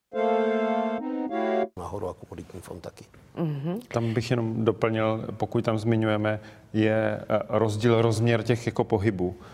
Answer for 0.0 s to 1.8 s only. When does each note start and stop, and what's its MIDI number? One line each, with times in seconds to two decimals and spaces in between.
0.14 0.98 57
0.14 0.98 58
0.14 0.98 69
0.14 0.98 72
0.14 0.98 77
0.99 1.26 59
0.99 1.26 60
0.99 1.26 63
1.30 1.63 57
1.30 1.63 64
1.30 1.63 66
1.30 1.63 67
1.30 1.63 73
1.30 1.63 77